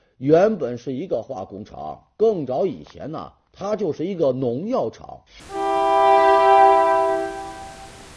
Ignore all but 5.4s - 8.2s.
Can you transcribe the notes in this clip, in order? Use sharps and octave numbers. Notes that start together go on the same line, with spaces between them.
E4 G4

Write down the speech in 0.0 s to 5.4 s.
原本是一个化工厂，更早以前呢。它就是一个农药厂，